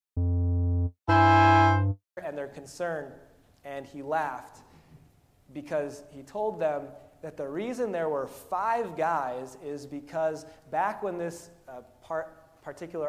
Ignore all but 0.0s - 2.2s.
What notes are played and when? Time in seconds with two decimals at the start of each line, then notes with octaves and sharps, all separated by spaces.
0.17 F2
1.08 G2 E4 C5 G#5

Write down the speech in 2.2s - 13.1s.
and their concern, and he laughed because he told them that the reason there were five guys is because back when this uh, part, particular